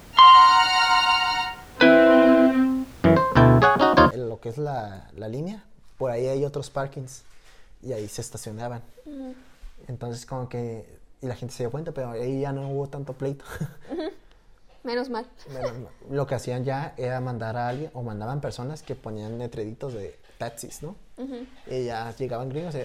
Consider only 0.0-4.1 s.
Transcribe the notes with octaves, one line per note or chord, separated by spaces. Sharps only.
F#5 A#5 C6 F6
C4 E4 B4
F#2 E3
C5
D2 B2 E4 A4 G5
G#4 C#5 F#5 G#5
C#4 D#4 F#4
D#2 D#4 F4 C5 C#5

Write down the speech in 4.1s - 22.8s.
lo que es la, la línea, por ahí hay otros parkings y ahí se estacionaban. Entonces como que, y la gente se dio cuenta, pero ahí ya no hubo tanto pleito. Menos mal. Menos mal. lo que hacían ya era mandar a alguien, o mandaban personas que ponían letreritos de taxis, ¿no? Y ya llegaban gringos y,